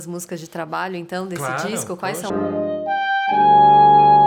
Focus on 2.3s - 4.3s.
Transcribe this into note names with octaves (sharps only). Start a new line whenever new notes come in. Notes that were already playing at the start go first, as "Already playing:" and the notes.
Already playing: G2 F3 G#3
D#5
G5
D2 D3 G3 G#5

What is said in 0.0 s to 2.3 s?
músicas de trabalho, então, desse Claro, disco? Quais são